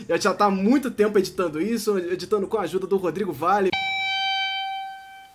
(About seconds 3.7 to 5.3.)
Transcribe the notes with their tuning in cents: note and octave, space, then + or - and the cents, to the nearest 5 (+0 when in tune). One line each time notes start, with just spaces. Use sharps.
G5 -20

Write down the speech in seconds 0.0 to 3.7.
Eu já tá há muito tempo editando isso, editando com a ajuda do Rodrigo Vale,